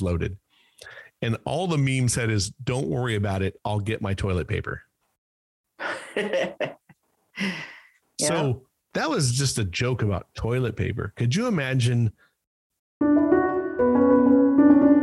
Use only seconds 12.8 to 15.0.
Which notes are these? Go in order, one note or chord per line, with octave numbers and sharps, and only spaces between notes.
D4
E4
F#4
B3
C#4
B3
C#4
D4
C#4
D4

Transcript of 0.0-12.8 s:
loaded. And all the meme said is, don't worry about it. I'll get my toilet paper. So that was just a joke about toilet paper. Could you imagine